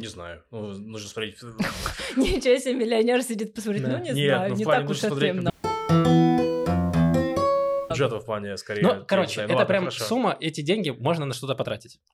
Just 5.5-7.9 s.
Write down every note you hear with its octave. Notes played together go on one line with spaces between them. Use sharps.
A4
E3
B3
B4
F2
E2
C4
C#5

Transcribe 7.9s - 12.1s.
бюджету в плане скорее. Ну, короче, это прям сумма, эти деньги можно на что-то потратить.